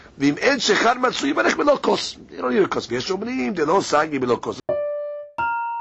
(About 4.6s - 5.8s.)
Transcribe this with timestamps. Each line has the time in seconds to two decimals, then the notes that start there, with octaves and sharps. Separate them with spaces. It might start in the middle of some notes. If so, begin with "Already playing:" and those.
4.69 D5
5.38 A#5 F6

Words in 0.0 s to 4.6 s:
ואם אין שיכר מצוי, יברך בלא כוס. You don't need a כוס. ויש אומרים, זה לא סגי בלא כוס.